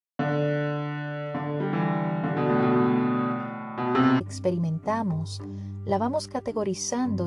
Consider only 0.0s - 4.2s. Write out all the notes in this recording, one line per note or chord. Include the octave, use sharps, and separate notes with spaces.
D3
D3
G3
E3
D3
B2
A2
B2
A2
B2
C3